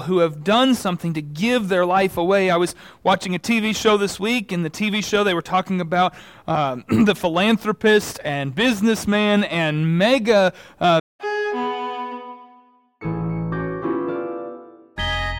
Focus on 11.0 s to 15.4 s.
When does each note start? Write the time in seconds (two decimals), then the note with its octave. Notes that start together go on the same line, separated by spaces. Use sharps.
11.21 G#4
11.54 B3
13.01 A1 G#4 A4 C#7
13.29 C#7
13.52 C#4 F#4 C#6 D6 G6 A#6
13.82 B3 C#4 E4 F4 G4
14.08 A4 D5 F6
14.98 F1 D#5 G#5 A#5 G#6 B6 G7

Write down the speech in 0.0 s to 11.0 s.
who have done something to give their life away. I was watching a TV show this week. and the TV show, they were talking about um, the philanthropist and businessman and mega uh,